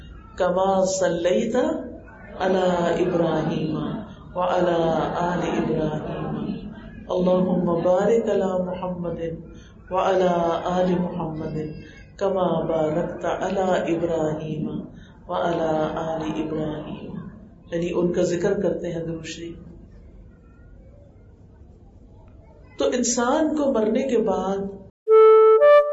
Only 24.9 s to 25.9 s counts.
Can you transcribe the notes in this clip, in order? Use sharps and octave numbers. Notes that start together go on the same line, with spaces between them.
A4
D5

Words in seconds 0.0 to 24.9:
کما صلیت علی ابراہیم و آل ابراہیم۔ اللهم بارك على محمد وعلى آل محمد كما باركت على ابراہیم وعلى آل ابراہیم یعنی ان کا ذکر کرتے ہیں دروشری تو انسان کو مرنے کے بعد